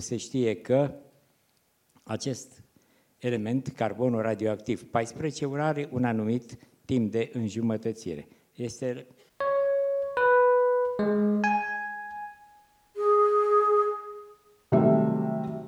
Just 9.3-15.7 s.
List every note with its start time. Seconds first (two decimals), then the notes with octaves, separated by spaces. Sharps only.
9.40 C#5
10.17 B4
10.99 G#3
11.44 G#5
12.96 G#4
14.72 C3 D#3 F#3 G3 A3 E5